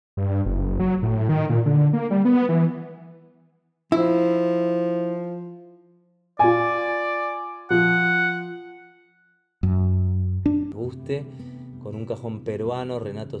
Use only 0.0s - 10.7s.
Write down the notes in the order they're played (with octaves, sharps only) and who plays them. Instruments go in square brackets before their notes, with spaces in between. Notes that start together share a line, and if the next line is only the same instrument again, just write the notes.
[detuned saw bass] G2
F#1
F#3
A2
D#3
A#2
D3
A#3
G3
B3
E3
[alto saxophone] F3 [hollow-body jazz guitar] E4
[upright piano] F4 G#5 [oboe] D5
[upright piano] F3 [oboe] F#5
[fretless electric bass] F#2
D4